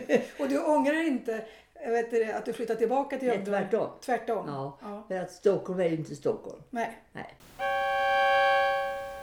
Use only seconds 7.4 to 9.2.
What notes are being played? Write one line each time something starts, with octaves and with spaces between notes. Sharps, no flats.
C#5 G5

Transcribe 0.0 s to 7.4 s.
Och du ångrar inte vet det, att du flyttar tillbaka till Ljungdalen? tvärtom. Tvärtom? ja, ja. För att Stockholm är ju inte Stockholm. Nej, Nej.